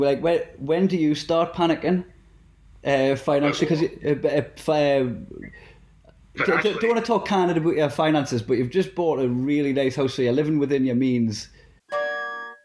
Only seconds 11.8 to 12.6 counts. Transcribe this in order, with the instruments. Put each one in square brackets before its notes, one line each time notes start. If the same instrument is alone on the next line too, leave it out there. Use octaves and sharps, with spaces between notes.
[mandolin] A#3 F#4 [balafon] D5 [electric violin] G#6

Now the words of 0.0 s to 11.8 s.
Like, when when do you start panicking? Uh, financially, because uh, uh, don't, don't want to talk candid about your finances, but you've just bought a really nice house, so you're living within your means